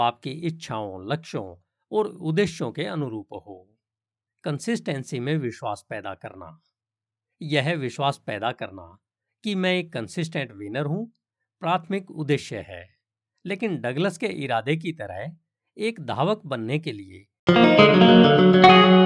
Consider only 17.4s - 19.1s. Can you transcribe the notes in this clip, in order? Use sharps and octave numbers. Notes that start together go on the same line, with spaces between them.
F3
A#3
D#4
D3 G#3
F#3
A#3
F#3
D3
F#3
F#3
F#4
F#3 G#4
F#3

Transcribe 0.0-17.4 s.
आपकी इच्छाओं, लक्ष्यों और उद्देश्यों के अनुरूप हो। कंसिस्टेंसी में विश्वास पैदा करना। यह विश्वास पैदा करना कि मैं एक कंसिस्टेंट विनर हूँ, प्राथमिक उद्देश्य है। लेकिन डगलस के इरादे की तरह एक धावक बनने के लिए